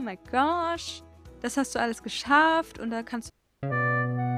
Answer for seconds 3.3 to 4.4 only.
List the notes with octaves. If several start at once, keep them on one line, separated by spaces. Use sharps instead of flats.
C#3
B2 D5
F#5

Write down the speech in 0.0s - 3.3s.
my gosh, das hast du alles geschafft und da kannst